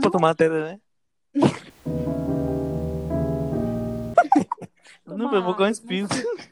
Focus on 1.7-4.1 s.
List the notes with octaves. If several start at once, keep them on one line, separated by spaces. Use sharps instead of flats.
D#2 C#3 E3 B3 D#4
C#4 E4
D#2 C#3 E3 D#4 G4
D#4 G4
D#2 C#3 E3
D#2 C#3 E3 E4 G#4
A#1 A#2 D#4 G4